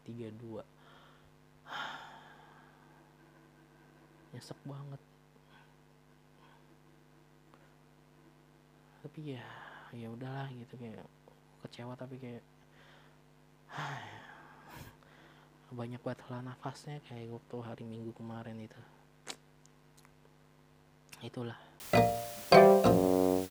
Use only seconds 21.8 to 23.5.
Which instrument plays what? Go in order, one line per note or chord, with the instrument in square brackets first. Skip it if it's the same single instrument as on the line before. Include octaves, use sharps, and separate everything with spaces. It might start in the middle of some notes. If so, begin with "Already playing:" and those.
[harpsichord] A#1 A#3 [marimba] D5 F5
[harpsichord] E3 F#4 [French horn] G3 [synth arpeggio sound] C5 D5 [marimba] E5 F5
[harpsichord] A#1 A#2 F3 [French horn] F#2